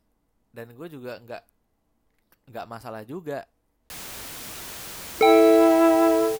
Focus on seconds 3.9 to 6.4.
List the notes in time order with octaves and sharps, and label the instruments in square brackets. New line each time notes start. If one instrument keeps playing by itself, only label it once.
[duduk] E4 [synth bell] A4 G5